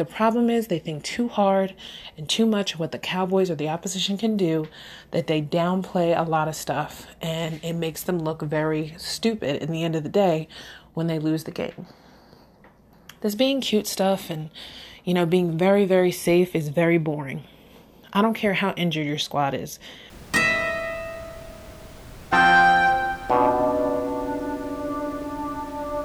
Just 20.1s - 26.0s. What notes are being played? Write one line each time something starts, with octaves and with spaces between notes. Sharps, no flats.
D#5 E5
F3 C4 G5 A5
B2 C#4 D4 F4 D#5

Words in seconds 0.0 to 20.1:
problem is they think too hard and too much of what the Cowboys or the opposition can do that they downplay a lot of stuff and it makes them look very stupid in the end of the day when they lose the game. This being cute stuff and you know being very very safe is very boring. I don't care how injured your squad is.